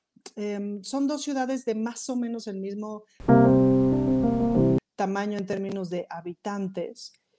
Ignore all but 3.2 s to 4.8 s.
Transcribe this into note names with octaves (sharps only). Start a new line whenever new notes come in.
C3 G3 A#3
C4
D4
C4
A#3
A#3
C3 E3 G3 C4